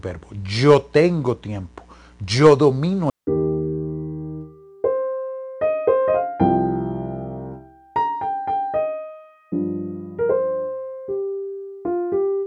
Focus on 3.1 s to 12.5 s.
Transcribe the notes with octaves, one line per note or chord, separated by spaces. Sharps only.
D#2 D#3 G4
C5
D#5
C5
D#5
F5
C2 C3 F3 G5
A#5
G5
G5
D#5
G2 F3
A#4
C5
G4
F4
G4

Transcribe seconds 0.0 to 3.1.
verbo. Yo tengo tiempo, yo domino